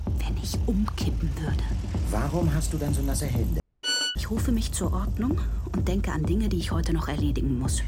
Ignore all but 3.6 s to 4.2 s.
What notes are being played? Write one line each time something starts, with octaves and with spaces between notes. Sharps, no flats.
F#6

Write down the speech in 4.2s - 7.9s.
Ich rufe mich zur Ordnung und denke an Dinge, die ich heute noch erledigen muss.